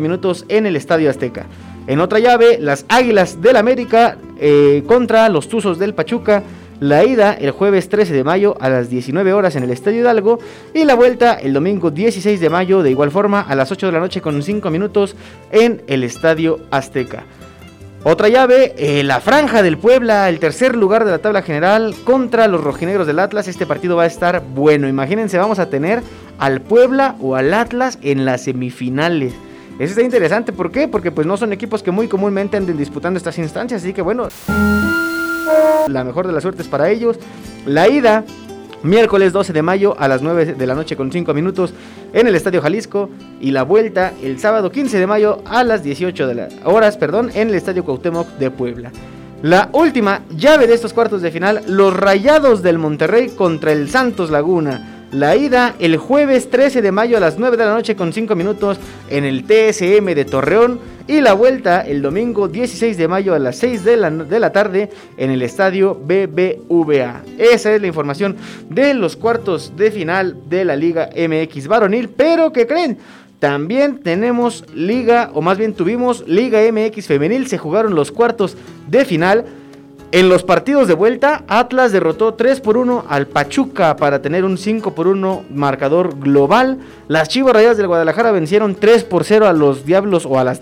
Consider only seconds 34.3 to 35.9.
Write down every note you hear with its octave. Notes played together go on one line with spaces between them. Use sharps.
E2 G#3 G#5 F6
E4
D#4